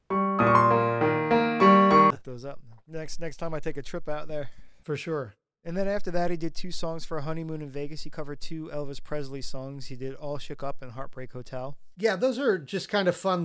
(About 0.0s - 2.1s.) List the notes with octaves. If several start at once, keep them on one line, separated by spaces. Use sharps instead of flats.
G3 C#6
A#2 D#6
C#6
C6
A#3
D#3
A#3
G3 C#6
D#3 C#6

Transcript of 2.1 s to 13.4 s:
look those up next next time I take a trip out there. for sure. And then after that, he did two songs for a honeymoon in Vegas. He covered two Elvis Presley songs. He did "All Shook Up" and "Heartbreak Hotel." Yeah, those are just kind of fun,